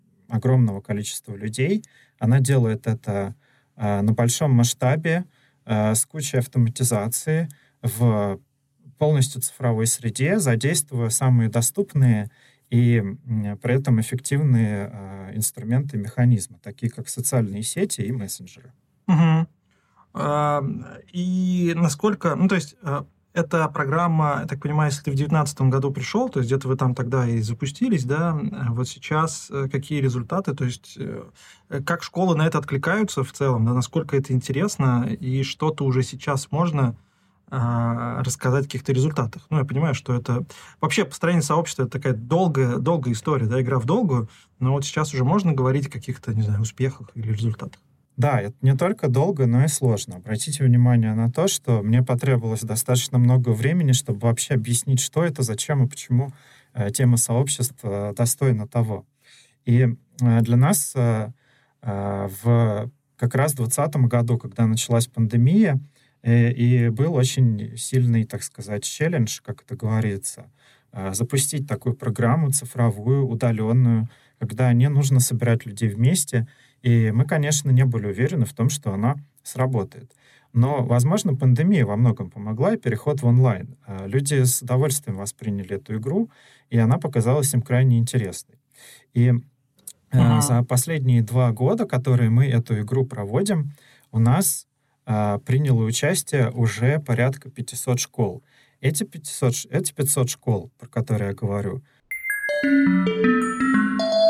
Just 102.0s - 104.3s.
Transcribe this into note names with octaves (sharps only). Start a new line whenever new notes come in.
C7
G#6
D5
C#4
F#3
A4
B3
E6
C4
G#3
E5
E5